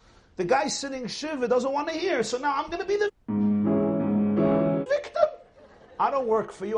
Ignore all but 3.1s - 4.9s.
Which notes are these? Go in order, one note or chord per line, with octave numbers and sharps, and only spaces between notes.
G#2
E3 C#4 E4 G#4
G#2
E3 C#4 E4 G#4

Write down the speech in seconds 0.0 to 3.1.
The guy sitting Shiva doesn't want to hear, so now I'm going to be the